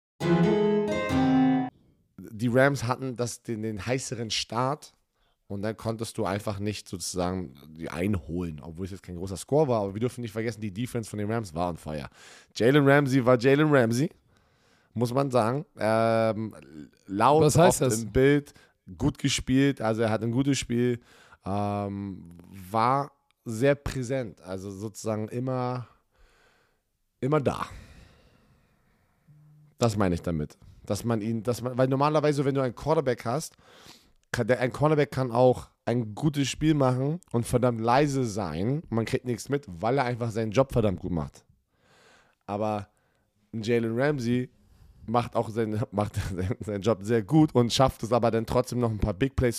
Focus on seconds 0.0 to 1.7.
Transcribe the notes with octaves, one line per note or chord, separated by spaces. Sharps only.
E3 F3 B3 E4 G#4
G#3 E4 A4
D#4 C5
C3 D#3 B3 C4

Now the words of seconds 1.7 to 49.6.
die Rams hatten das, den, den heißeren Start und dann konntest du einfach nicht sozusagen die einholen, obwohl es jetzt kein großer Score war. Aber wir dürfen nicht vergessen, die Defense von den Rams war on fire. Jalen Ramsey war Jalen Ramsey, muss man sagen. Ähm, laut Was heißt oft das? im Bild, gut gespielt, also er hat ein gutes Spiel, ähm, war sehr präsent, also sozusagen immer, immer da. Das meine ich damit. Dass man ihn, dass man, weil normalerweise, wenn du einen Quarterback hast, kann der, ein Cornerback kann auch ein gutes Spiel machen und verdammt leise sein. Man kriegt nichts mit, weil er einfach seinen Job verdammt gut macht. Aber Jalen Ramsey macht auch seinen, macht seinen Job sehr gut und schafft es aber dann trotzdem noch ein paar Big Plays